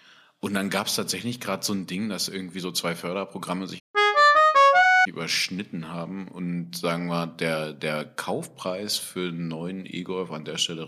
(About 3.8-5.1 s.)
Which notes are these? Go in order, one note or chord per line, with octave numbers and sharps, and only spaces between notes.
G#4
D5
D#5
C#5
F#5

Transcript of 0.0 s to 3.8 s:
Und dann gab es tatsächlich gerade so ein Ding, dass irgendwie so zwei Förderprogramme sich